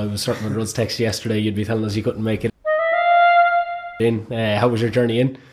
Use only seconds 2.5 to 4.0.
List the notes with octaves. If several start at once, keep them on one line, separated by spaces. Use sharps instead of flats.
D#5
E5
F5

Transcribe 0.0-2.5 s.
I was certain when Rudd's text yesterday, you'd be telling us you couldn't make it